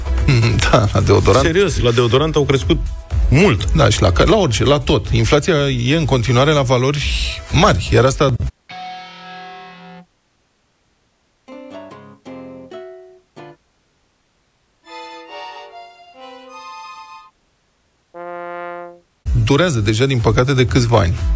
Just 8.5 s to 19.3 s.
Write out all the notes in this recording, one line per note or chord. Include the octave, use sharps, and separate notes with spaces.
F3 F#5
C4 D4
G2 D4 C#5 E5 A#5
G#2 C#3 G#3 C6
F2 C3 G#3 C4
F#4 E5
D3 D4 F4 B4
E4 B4 A5 D#6 A6 C7
F#4 G#4 A#4 D5 A5 A#5
F5
C4 B4
A5 C6 D#6
F3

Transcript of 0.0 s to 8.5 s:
ce- Da, la deodorant. Serios, la deodorant au crescut mult. Da, și la, la orice, la tot. Inflația e în continuare la valori mari, iar asta